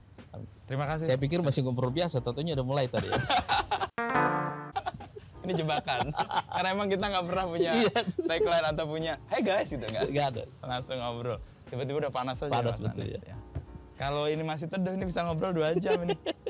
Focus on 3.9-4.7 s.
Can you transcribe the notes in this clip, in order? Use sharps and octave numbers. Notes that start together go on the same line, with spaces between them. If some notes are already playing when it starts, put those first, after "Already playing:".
A#3
C4
D3 F3 B3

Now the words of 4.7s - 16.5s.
Ini jebakan. Karena emang kita nggak pernah punya Iya. tagline atau punya, hey guys gitu nggak. Nggak ada. Langsung ngobrol. Tiba-tiba udah panas aja Panas Mas betul, Anies, ya. ya. Kalau ini masih teduh ini bisa ngobrol dua jam ini.